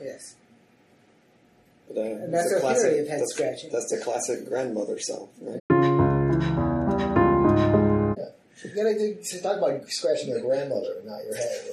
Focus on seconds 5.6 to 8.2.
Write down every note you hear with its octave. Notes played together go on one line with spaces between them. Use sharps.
C#3 F4
C#2
E3
E2
G3
C#2 F4
G#2
G#3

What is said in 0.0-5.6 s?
Yes. But, uh, And that's the our theory of head that's- scratching. That's the classic grandmother cell, right?